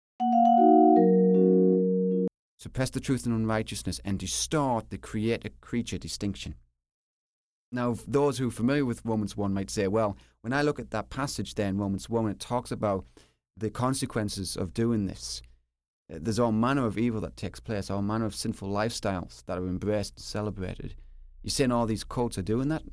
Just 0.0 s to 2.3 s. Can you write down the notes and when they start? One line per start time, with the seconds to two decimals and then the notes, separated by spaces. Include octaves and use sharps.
0.20 A#3 F#5
0.32 F5
0.45 F#5
0.58 D#4 F#4
0.96 F#3 A#4
1.34 C#4 F#4
1.72 F#3
2.10 C#4 F4